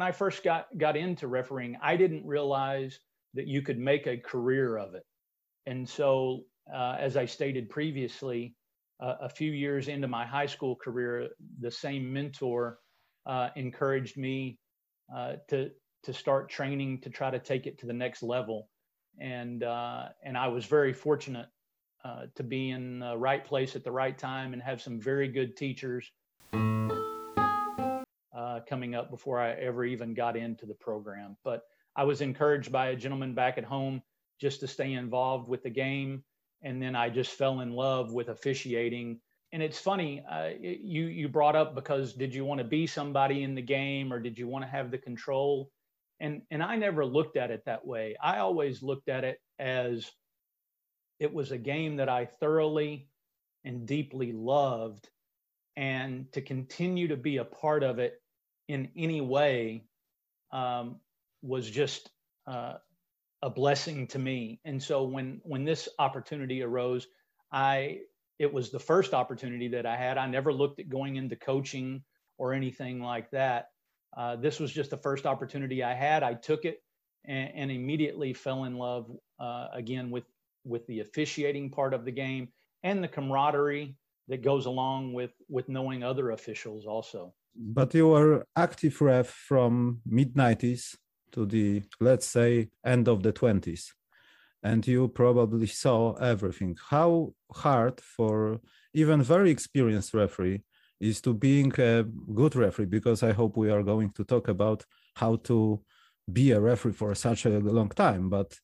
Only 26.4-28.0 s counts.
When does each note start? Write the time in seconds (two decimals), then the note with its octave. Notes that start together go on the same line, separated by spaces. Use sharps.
26.53 A2
26.89 A4
27.37 G#4
27.78 C4